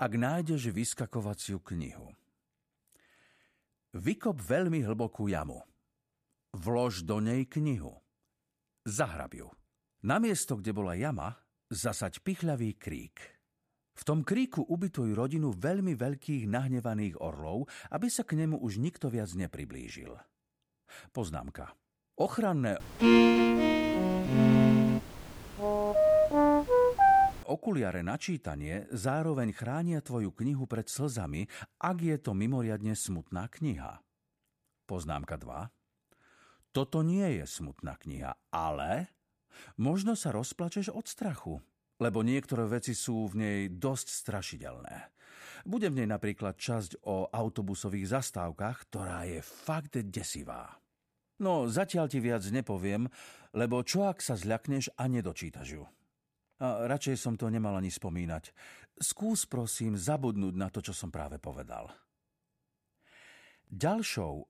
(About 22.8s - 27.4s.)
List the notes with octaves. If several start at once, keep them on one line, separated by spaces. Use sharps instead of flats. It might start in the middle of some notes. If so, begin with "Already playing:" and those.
A#3 F4
D#4
F#3
C3 A3
G#3
D#5
D4
B4
G5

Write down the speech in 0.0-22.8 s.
ak nájdeš vyskakovaciu knihu? Vykop veľmi hlbokú jamu. Vlož do nej knihu. Zahrab ju. Na miesto, kde bola jama, zasaď pichľavý krík. V tom kríku ubytujú rodinu veľmi veľkých nahnevaných orlov, aby sa k nemu už nikto viac nepriblížil. Poznámka. Ochranné